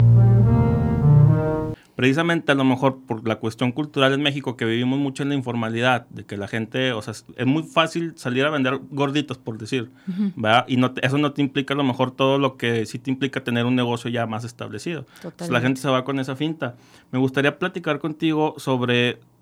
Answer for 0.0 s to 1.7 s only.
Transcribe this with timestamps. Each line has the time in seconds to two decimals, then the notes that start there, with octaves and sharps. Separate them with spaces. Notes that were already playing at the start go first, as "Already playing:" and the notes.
Already playing: A#1 A#2
0.15 G3
0.44 F1 D#2 A#3
1.00 A#1 A#2 D3
1.29 D#3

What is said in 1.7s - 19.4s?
precisamente a lo mejor por la cuestión cultural en México, que vivimos mucho en la informalidad, de que la gente, o sea, es muy fácil salir a vender gorditos, por decir, ¿verdad? Y no eso no te implica a lo mejor todo lo que sí te implica tener un negocio ya más establecido. Entonces, la gente se va con esa finta. Me gustaría platicar contigo sobre